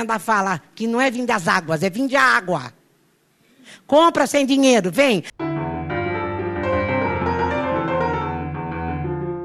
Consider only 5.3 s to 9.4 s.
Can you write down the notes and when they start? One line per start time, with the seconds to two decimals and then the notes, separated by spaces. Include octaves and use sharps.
5.39 D3 E4
5.56 E2
5.72 D3
5.89 G2 F4
6.06 F3
6.15 A4
6.22 G2
6.39 F3 G4
6.55 G2
6.63 C5
6.72 G2
6.88 C3 C5
7.01 A#4
7.05 F2
7.14 A4
7.21 F2 A#4
7.39 F2 A#4
7.51 D5
7.55 C3
7.63 C5
7.72 E3 A4
7.88 E2 C5
8.00 A#4
8.05 D3
8.13 A4
8.21 E2
8.39 D3
8.54 E2
8.71 E2
8.88 D3
9.04 F3
9.21 F3